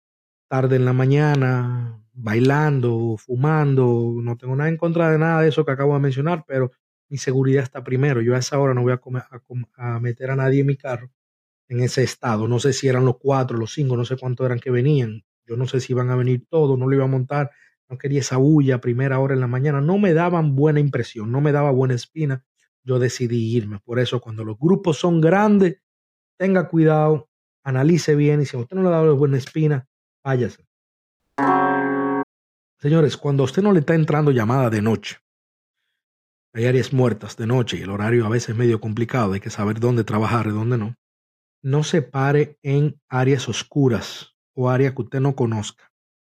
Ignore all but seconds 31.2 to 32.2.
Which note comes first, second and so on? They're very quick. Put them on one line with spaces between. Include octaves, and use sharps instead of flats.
C#3 C4 F#3